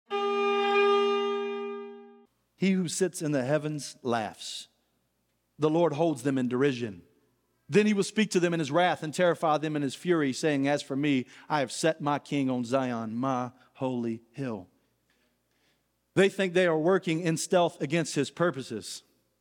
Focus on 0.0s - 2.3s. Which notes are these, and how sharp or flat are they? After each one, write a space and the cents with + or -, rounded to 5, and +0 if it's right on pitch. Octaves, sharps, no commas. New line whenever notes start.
A#3 +0 G4 +45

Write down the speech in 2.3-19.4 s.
He who sits in the heavens laughs. The Lord holds them in derision. Then he will speak to them in his wrath and terrify them in his fury, saying, As for me, I have set my king on Zion, my holy hill. They think they are working in stealth against his purposes.